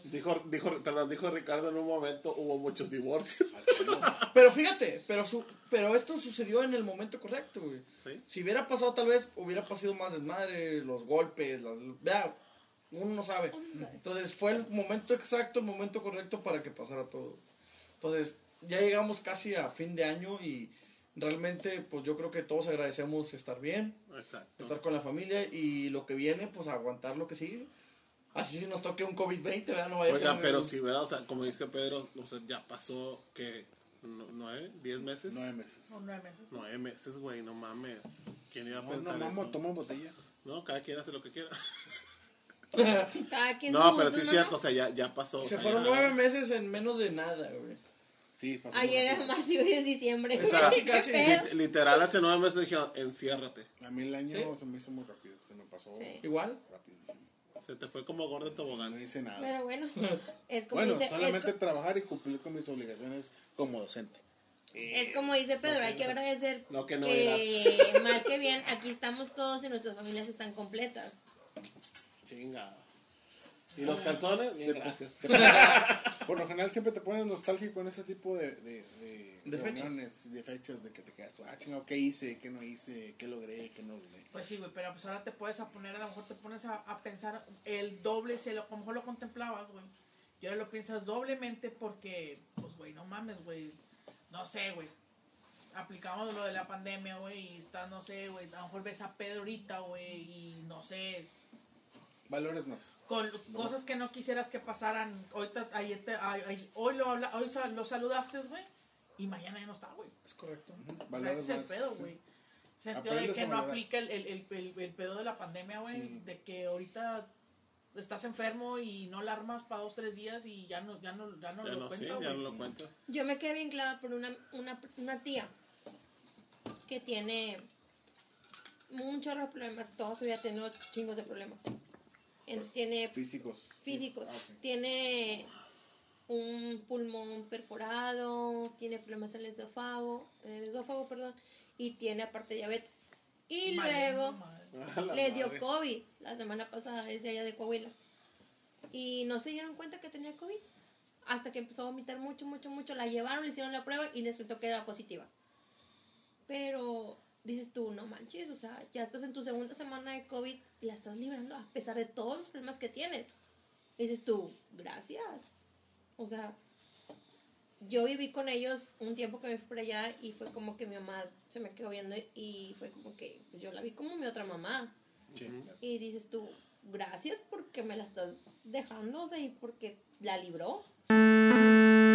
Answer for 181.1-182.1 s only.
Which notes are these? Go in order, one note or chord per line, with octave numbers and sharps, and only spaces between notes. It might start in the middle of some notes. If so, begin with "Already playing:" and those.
Already playing: A3
B3
A3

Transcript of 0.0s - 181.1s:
Dijo, dijo, perdón, dijo Ricardo en un momento, hubo muchos divorcios. Pero fíjate, pero su, pero esto sucedió en el momento correcto, güey. ¿Sí? Si hubiera pasado tal vez, hubiera pasado más desmadre, los golpes, las... Vea, uno no sabe. Entonces fue el momento exacto, el momento correcto para que pasara todo. Entonces ya llegamos casi a fin de año y realmente pues yo creo que todos agradecemos estar bien, Exacto. estar con la familia y lo que viene pues aguantar lo que sigue. Así si nos toque un COVID-20, ¿verdad? No vaya a Oiga, ser- pero si ¿verdad? O sea, como dice Pedro, o sea, ya pasó, que ¿Nueve? ¿Diez meses? nueve meses. O nueve meses. Nueve meses, güey, no mames. ¿Quién iba a No, pensar no, eso? no, toma botella. No, cada quien hace lo que quiera. Cada quien No, pero sí es cierto, o sea, ya, ya pasó. o Se sea, fueron ya- nueve meses en menos de nada, güey. Sí, pasó Ayer muy era rápido. marzo y hoy es diciembre. O sea, Casi, ¿Qué casi. pedo? Lit- Literal, hace nueve meses dijeron, enciérrate. A mí el año ¿Sí? se me hizo muy rápido. Se me pasó Sí. Igual. rapidísimo. Se te fue como gordo en No tobogán. hice nada. Pero bueno, es como, bueno, dice, es, solamente co- trabajar y cumplir con mis obligaciones como docente. es como dice Pedro, hay que agradecer No, que no que mal que bien, aquí estamos todos y nuestras familias están completas. Chinga. ¿Y los calzones? Bien, gracias. Por lo general siempre te pones nostálgico en ese tipo de, de, de, De fechas. reuniones, de fechas, de que te quedas, ah, chingado, ¿qué hice? ¿Qué no hice? ¿Qué logré? ¿Qué no logré? Pues sí, güey, pero pues ahora te puedes a poner, a lo mejor te pones a, a pensar el doble, si a lo, a lo mejor lo contemplabas, güey. Y ahora lo piensas doblemente porque, pues, güey, no mames, güey. No sé, güey. Aplicamos lo de la pandemia, güey, y está, no sé, güey. A lo mejor ves a Pedro ahorita, güey, y no sé, Valores más. con cosas que no quisieras que pasaran. Ahorita, ayer te- ay- ay- hoy lo, habla, hoy lo saludaste, güey, y mañana ya no está, güey. Es correcto. O sea, Valores ese es el más. pedo, sí. güey. Sentido de que a no aplica el, el, el, el- el pedo de la pandemia, güey. Sí. De que ahorita estás enfermo y no la armas para dos, tres días y ya no, ya no, ya no Ya lo no, sí, cuenta, ya no güey. lo cuento. Yo me quedé bien clara por una, una, una tía que tiene muchos problemas, toda su vida ha tenido chingos de problemas. Entonces tiene Físicos. físicos, Ah, tiene un pulmón perforado, tiene problemas en el esófago, en el esófago, perdón, y tiene aparte diabetes. Y Madre, luego madre. Le dio madre. COVID la semana pasada desde allá de Coahuila. Y no se dieron cuenta que tenía COVID. Hasta que empezó a vomitar mucho, mucho, mucho. La llevaron, le hicieron la prueba y les resultó que era positiva. Pero dices tú, no manches, o sea, ya estás en tu segunda semana de COVID y la estás librando a pesar de todos los problemas que tienes. Dices tú, gracias. O sea, yo viví con ellos un tiempo que me fui por allá y fue como que mi mamá se me quedó viendo y fue como que pues yo la vi como mi otra mamá. Sí. Y dices tú, gracias porque me la estás dejando, o sea, y porque la libró.